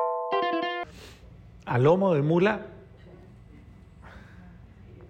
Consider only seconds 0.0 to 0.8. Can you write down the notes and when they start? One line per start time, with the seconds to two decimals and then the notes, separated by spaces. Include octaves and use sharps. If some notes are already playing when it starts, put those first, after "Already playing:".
Already playing: B4 E5 A5 C6
0.32 G4 B4 F5 C6
0.42 F4
0.53 E4
0.63 F4